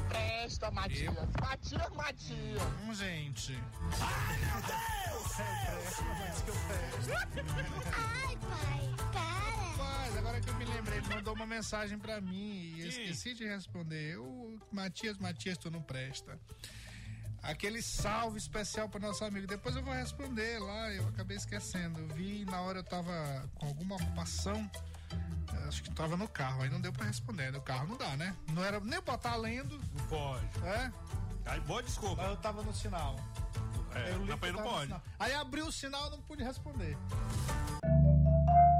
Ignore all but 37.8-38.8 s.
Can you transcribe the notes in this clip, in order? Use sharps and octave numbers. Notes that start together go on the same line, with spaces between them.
D2 D3 F3 A#3 E5
D5
E5
F5